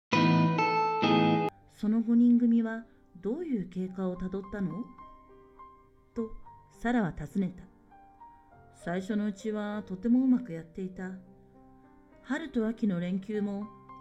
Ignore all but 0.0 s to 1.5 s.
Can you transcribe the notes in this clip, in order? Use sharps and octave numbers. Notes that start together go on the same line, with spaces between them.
A2 E3 B3 D#4 B4
A4
A2 E3 B3 D#4 G#4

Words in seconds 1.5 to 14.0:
その5人組は どういう経過をたどったの？と、サラは尋ねた。最初のうちはとてもうまくやっていた。春と秋の連休も、